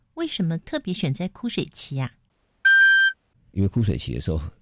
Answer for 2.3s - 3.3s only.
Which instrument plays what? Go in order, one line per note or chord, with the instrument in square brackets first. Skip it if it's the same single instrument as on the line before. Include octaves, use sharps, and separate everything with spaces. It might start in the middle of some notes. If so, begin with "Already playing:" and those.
[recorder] G6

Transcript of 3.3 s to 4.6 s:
因为枯水期的时候，